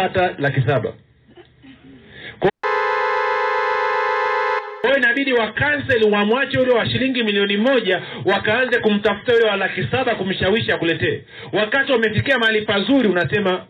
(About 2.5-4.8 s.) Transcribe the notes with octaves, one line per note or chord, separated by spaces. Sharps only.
G#4 A4 B4 C5